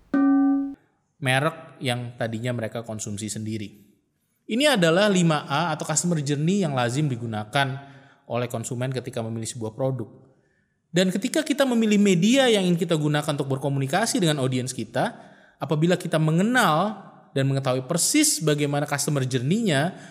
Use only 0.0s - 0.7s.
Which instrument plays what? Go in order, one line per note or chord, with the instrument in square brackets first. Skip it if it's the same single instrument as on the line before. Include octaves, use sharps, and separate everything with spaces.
[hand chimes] C#4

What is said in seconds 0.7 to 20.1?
merek yang tadinya mereka konsumsi sendiri. Ini adalah 5A atau customer journey yang lazim digunakan oleh konsumen ketika memilih sebuah produk. Dan ketika kita memilih media yang ingin kita gunakan untuk berkomunikasi dengan audiens kita, apabila kita mengenal dan mengetahui persis bagaimana customer journey-nya,